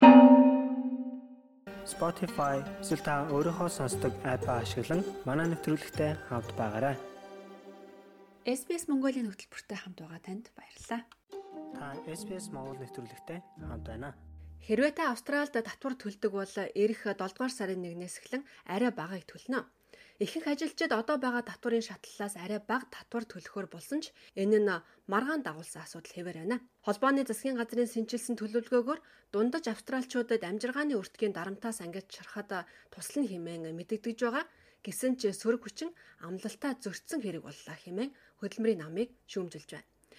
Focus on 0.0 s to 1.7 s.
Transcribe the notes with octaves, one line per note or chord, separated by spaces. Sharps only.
B3 C4 D5 G#5 A#5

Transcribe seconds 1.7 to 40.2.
Spotify эсвэл та өөрийнхөө сонсдог апп ашиглан манай нэвтрүүлэгтэй хавд байгаарай. SBS Mongolia-ийн хөтөлбөртэй хамт байгаа танд баярлалаа. Та SBS Монгол нэвтрүүлэгтэй хамт байна. Хэрвээ та Австралид татвар төлдөг бол эх 7 дугаар сарын 1-ээс эхлэн арай багаыг төлнө. Ихэнх ажилчид одоо байгаа татварын шатлалаас арай бага татвар төлөхөөр болсон ч энэ нь маргаан дагуулсан асуудал хэвээр байна. Холбооны засгийн газрын сэнчилсэн төлөвлөгөөгөөр дундаж австралчуудад амжиргааны өртгийн дарамтаас ангиж чарахад туслан хэмээн мэдэгдэж байгаа. Гэсэн ч сөрөг хүчин амлалтаа зөрчсөн хэрэг боллоо хэмээн хөдөлмөрийн намыг шүүмжилж байна.